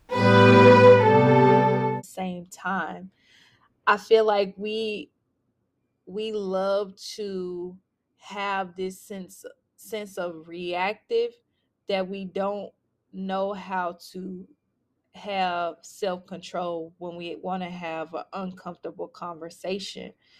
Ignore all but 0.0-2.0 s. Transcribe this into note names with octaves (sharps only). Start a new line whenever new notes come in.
A2 G3 B3 B4
C3 G3 B3 A4